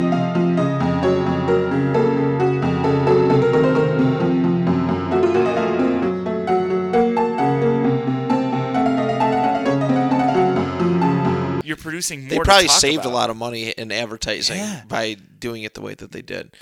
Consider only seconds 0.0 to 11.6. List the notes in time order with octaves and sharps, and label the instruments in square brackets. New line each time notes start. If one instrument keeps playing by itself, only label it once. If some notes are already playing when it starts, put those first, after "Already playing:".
Already playing: [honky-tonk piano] C3 F3 D#5
C3 F5
F3
C#3 D#5
F2
F#3 C#5
F2
F#3 A#4
C#3
A#3 A4
C#3
C#3 F#4
F2
C#3 A4
F#3 A4
C3 A4
A#4
D#3 A#4
C5
D#3 A#4
C3
F3
F3
F#2
F#2
A3 F#4
F4
A#2 F#4
D#5
A3 F5
C4
F#3
A3
F#3 F#5
F#3
A#3 F#5
A#3 A5
C#3 F#5
A#3
C3
C3
C4 A5
C3
A3 F#5
F5
A3 D#5
F5
A3 A5
F#5
C#4 F#5
F5
C#3 C#5
D#5
C4
F#5
C4 A5
F#5
F5
F#3 F#5
F#2
F3
C#3 A5
F#2